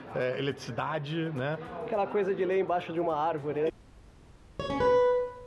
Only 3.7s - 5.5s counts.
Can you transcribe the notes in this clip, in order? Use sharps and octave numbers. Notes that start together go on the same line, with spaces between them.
C#5
C#4
B4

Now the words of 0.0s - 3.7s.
é, eletricidade, né? Aquela coisa de ler embaixo de uma árvore, né?